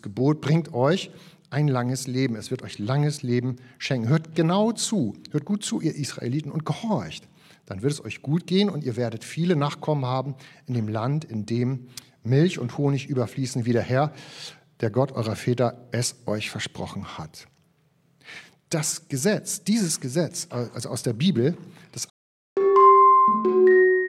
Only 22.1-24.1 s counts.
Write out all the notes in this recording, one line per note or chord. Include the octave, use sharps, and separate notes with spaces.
G4
C6
A3
F#4
A#6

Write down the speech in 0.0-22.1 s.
Gebot bringt euch ein langes Leben. Es wird euch langes Leben schenken. Hört genau zu. Hört gut zu, ihr Israeliten, und gehorcht. Dann wird es euch gut gehen und ihr werdet viele Nachkommen haben in dem Land, in dem Milch und Honig überfließen, wie der Herr, der Gott eurer Väter, es euch versprochen hat das Gesetz, dieses Gesetz, also aus der Bibel, das